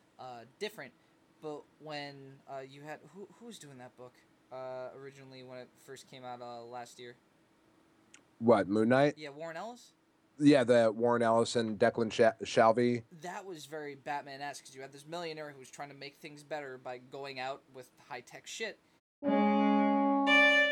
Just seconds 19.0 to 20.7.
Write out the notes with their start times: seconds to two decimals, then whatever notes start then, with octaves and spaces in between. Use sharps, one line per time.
19.24 G#3 C#4
20.25 D5